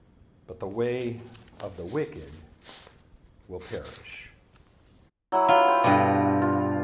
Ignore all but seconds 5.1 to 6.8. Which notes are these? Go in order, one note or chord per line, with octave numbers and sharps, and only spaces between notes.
F#3 E4 F#5
F#3 F4 B4
C5 G5
G2 B2 D4
F4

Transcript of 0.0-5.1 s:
but the way of the wicked will perish.